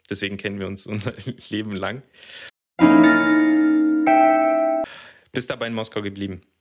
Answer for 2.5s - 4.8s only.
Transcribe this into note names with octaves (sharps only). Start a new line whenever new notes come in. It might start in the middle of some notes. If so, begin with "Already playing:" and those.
A#3 C#4 D#4 E4 F5
F6 A6 A#6 C#7
E5 G5 E6 C#7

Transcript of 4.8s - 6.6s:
Bist aber in Moskau geblieben.